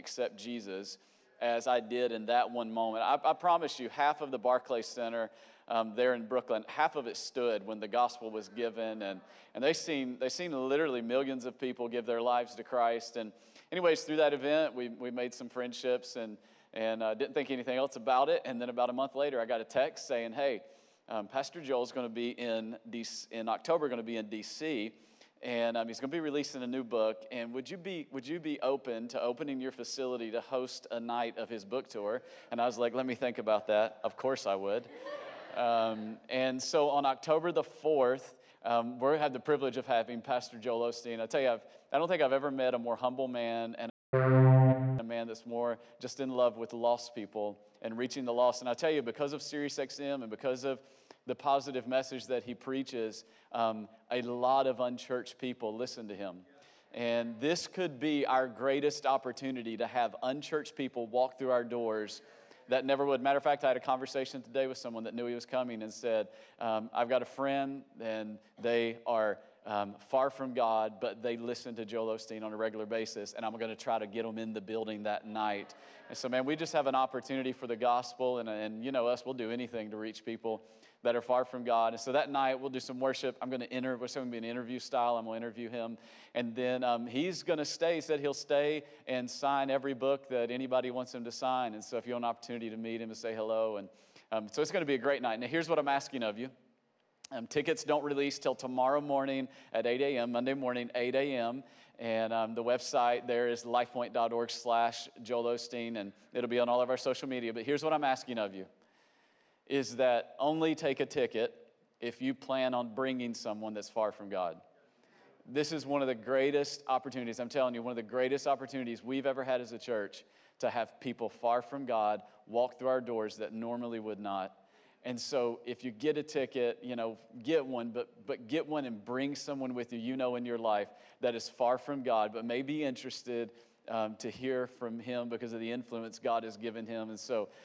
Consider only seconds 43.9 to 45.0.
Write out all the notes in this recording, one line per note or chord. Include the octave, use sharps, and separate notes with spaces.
C3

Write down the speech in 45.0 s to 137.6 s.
a man that's more just in love with lost people and reaching the lost. And I tell you, because of SiriusXM and because of the positive message that he preaches, um, a lot of unchurched people listen to him. And this could be our greatest opportunity to have unchurched people walk through our doors that never would. Matter of fact, I had a conversation today with someone that knew he was coming and said, um, I've got a friend, and they are um, far from God, but they listen to Joel Osteen on a regular basis, and I'm going to try to get them in the building that night. And so, man, we just have an opportunity for the gospel, and, and you know us, we'll do anything to reach people that are far from God. And so that night we'll do some worship. I'm going to enter. It's going to be an interview style. I'm going to interview him, and then um, he's going to stay. He said he'll stay and sign every book that anybody wants him to sign. And so if you want an opportunity to meet him and say hello, and um, so it's going to be a great night. Now here's what I'm asking of you. Um, tickets don't release till tomorrow morning at 8 a.m., Monday morning, 8 a.m. And um, the website there is lifepoint.org slash Joel Osteen, and it'll be on all of our social media. But here's what I'm asking of you is that only take a ticket if you plan on bringing someone that's far from God. This is one of the greatest opportunities, I'm telling you, one of the greatest opportunities we've ever had as a church to have people far from God walk through our doors that normally would not. And so if you get a ticket, you know, get one, but, but get one and bring someone with you you know in your life that is far from God, but may be interested um, to hear from him because of the influence God has given him. And so